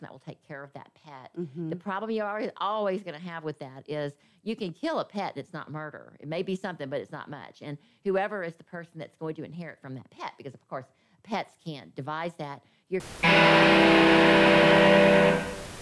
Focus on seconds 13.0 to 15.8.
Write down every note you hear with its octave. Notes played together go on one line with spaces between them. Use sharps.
E3 G3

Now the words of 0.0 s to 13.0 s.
that will take care of that pet. Mm-hmm. The problem you're always, always going to have with that is you can kill a pet. and It's not murder. It may be something, but it's not much. And whoever is the person that's going to inherit from that pet, because of course pets can't devise that. You're